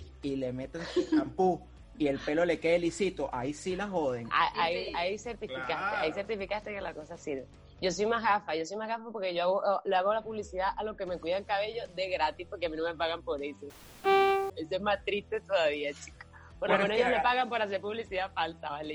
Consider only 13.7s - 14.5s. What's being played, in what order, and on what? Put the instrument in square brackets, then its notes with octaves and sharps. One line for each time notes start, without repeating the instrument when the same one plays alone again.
[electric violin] G4